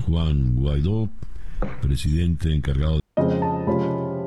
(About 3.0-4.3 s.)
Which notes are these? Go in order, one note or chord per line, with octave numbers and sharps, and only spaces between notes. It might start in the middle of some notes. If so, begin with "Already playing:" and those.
F2 C#3 F3 G#3 C4 D#5
A5
C3 F3 G#3 C#4 F4 B5